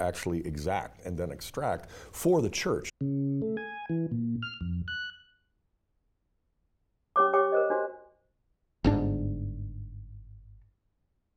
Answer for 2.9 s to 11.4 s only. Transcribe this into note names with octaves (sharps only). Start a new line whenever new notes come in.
C#3
A3
G#5
E3
A#2
F6
F2
F#6
C#4 G4 C#5 D6
G4 C#5 G5 C#6 D6
A#4 C5 D#5
D4 F#4 C5
G1 G#2 D4